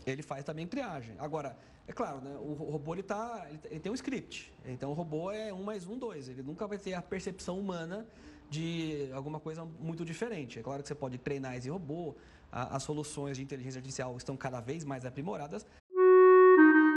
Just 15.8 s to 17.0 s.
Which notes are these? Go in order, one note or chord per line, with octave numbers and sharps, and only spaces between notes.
F#4
D#4
D#4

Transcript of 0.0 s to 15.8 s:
Ele faz também triagem. Agora, é claro, né, o robô ele, tá, ele, ele tem um script. Então, o robô é um mais um, dois. Ele nunca vai ter a percepção humana de alguma coisa muito diferente. É claro que você pode treinar esse robô, a- as soluções de inteligência artificial estão cada vez mais aprimoradas,